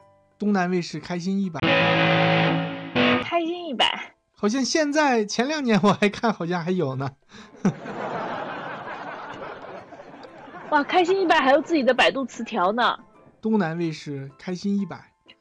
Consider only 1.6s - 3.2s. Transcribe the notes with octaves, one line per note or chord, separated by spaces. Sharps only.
E3 C#4
B3 F4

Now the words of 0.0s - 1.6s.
东南卫视开心一百。